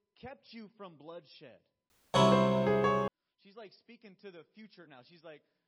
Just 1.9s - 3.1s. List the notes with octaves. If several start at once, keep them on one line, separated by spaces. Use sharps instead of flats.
C2 C3 F#3 C#4 E4 C#5
C5
G#4
C#5